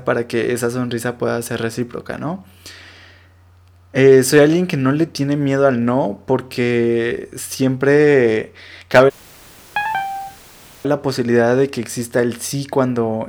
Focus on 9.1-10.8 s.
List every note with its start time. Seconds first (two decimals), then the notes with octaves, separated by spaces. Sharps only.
9.76 G#5
9.85 A5
9.95 G5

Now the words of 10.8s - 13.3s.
la posibilidad de que exista el sí cuando